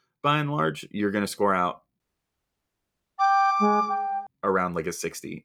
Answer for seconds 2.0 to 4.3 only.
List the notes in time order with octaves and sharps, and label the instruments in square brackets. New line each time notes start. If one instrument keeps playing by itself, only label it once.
[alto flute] G5 [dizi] D6
[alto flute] G#3
G5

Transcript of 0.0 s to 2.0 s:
by and large, you're going to score out